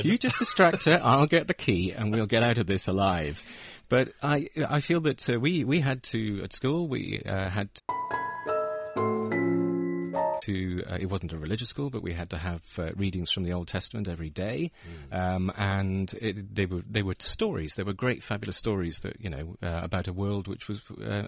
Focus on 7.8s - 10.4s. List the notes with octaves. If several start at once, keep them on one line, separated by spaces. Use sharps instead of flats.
B5
B5 G#6
A4 D#5 E6
A2 F#4 A4 C6
F3 C#4 B6
C#5 D#5 A5 A#5